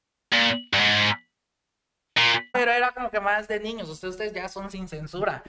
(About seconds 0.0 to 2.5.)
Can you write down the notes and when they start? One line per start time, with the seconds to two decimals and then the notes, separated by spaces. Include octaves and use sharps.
0.33 A#2
0.73 G2
0.79 G#2
2.18 A#2